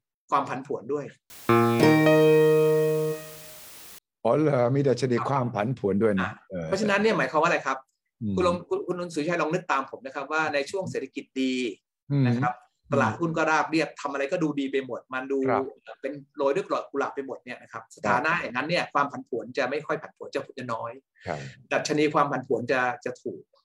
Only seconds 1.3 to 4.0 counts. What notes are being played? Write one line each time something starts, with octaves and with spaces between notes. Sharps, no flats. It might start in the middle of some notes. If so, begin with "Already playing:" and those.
A#2
D#3 A#4
D#5